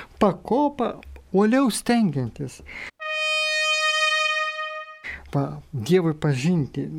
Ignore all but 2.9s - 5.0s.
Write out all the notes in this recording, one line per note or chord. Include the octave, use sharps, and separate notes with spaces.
D#5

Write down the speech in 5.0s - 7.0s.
va, Dievui pažinti,